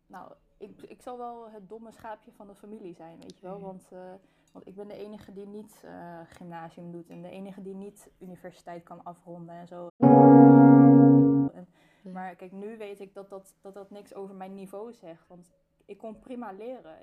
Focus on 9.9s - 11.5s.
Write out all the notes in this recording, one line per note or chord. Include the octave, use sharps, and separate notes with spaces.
C#3 A#3 B3 C#4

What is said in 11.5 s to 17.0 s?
En, Ja. maar kijk, nu weet ik dat dat, dat dat niks over mijn niveau zegt. Want ik kon prima leren.